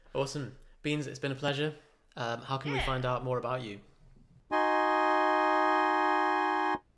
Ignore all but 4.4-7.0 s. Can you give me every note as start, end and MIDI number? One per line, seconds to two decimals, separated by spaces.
4.52 6.74 63
4.52 6.74 66
4.52 6.74 75
4.52 6.74 80
4.52 6.74 84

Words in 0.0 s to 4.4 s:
Awesome. Beans, it's been a pleasure. Um, how can we find out more about you?